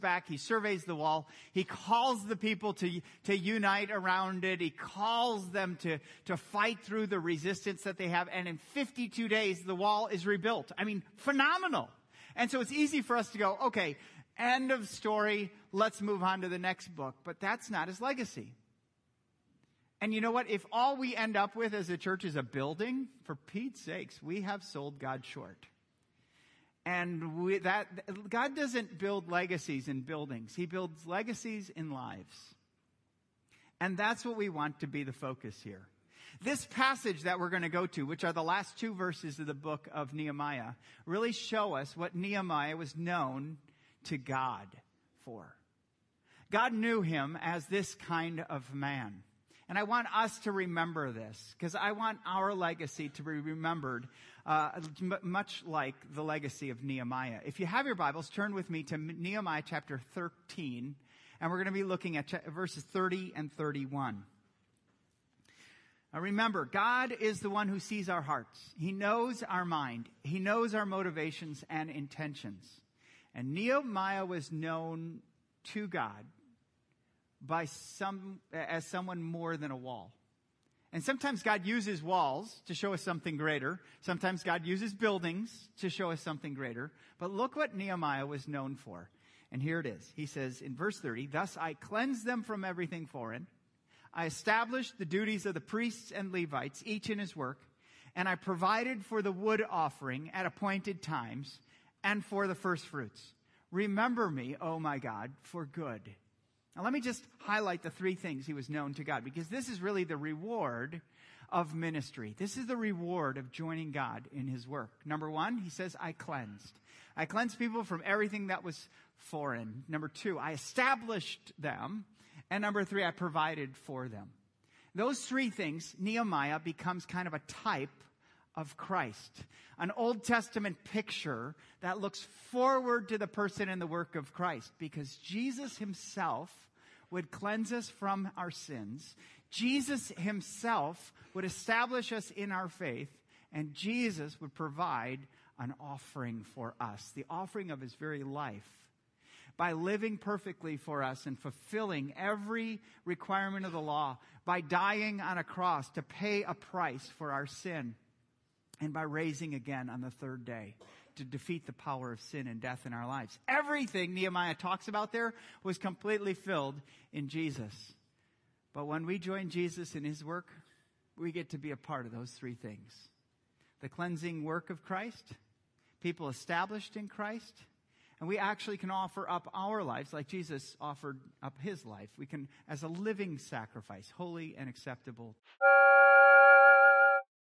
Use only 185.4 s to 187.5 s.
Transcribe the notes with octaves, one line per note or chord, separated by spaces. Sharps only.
C#5 G5 F6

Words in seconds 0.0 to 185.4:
back, he surveys the wall, he calls the people to, to unite around it, he calls them to, to fight through the resistance that they have, and in 52 days the wall is rebuilt. I mean, phenomenal. And so it's easy for us to go, okay, end of story, let's move on to the next book. But that's not his legacy. And you know what? If all we end up with as a church is a building, for Pete's sakes, we have sold God short. And we, that, God doesn't build legacies in buildings. He builds legacies in lives. And that's what we want to be the focus here. This passage that we're going to go to, which are the last two verses of the book of Nehemiah, really show us what Nehemiah was known to God for. God knew him as this kind of man. And I want us to remember this because I want our legacy to be remembered uh, much like the legacy of Nehemiah. If you have your Bibles, turn with me to Nehemiah chapter 13, and we're going to be looking at verses 30 and 31. Now remember, God is the one who sees our hearts. He knows our mind. He knows our motivations and intentions. And Nehemiah was known to God by some, as someone more than a wall. And sometimes God uses walls to show us something greater. Sometimes God uses buildings to show us something greater. But look what Nehemiah was known for. And here it is. He says in verse 30, Thus I cleansed them from everything foreign. I established the duties of the priests and Levites, each in his work. And I provided for the wood offering at appointed times and for the first fruits. Remember me, O my God, for good now let me just highlight the three things he was known to God because this is really the reward of ministry. This is the reward of joining God in his work. Number one, he says, I cleansed. I cleansed people from everything that was foreign. Number two, I established them. And number three, I provided for them. Those three things, Nehemiah becomes kind of a type of Christ. An Old Testament picture that looks forward to the person and the work of Christ because Jesus himself would cleanse us from our sins. Jesus himself would establish us in our faith and Jesus would provide an offering for us, the offering of his very life. By living perfectly for us and fulfilling every requirement of the law, by dying on a cross to pay a price for our sin and by raising again on the third day to defeat the power of sin and death in our lives. Everything Nehemiah talks about there was completely filled in Jesus. But when we join Jesus in his work, we get to be a part of those three things. The cleansing work of Christ, people established in Christ, and we actually can offer up our lives like Jesus offered up his life. We can, as a living sacrifice, holy and acceptable